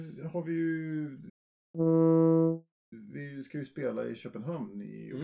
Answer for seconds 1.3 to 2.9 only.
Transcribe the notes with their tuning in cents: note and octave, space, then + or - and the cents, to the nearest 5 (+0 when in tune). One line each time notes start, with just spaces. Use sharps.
E3 -15